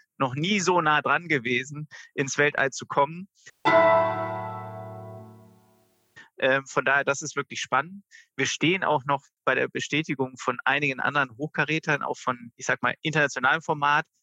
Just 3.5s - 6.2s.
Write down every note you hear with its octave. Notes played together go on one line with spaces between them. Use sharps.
F#2 A2 F3 E4 F#4 A5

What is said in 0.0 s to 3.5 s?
noch nie so nah dran gewesen, ins Weltall zu kommen.